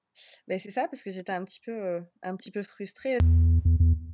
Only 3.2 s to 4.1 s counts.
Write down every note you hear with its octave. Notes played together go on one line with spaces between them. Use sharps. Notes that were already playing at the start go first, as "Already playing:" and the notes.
Already playing: E2
E2
E2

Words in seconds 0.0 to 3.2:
Ben c'est ça parce que j'étais un petit peu euh, un petit peu frustrée.